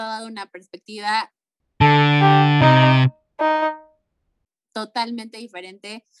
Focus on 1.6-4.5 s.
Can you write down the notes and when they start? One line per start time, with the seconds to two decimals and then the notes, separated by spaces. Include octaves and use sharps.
1.81 D3 A4
2.21 G4
2.61 C3 D#4
3.40 D#4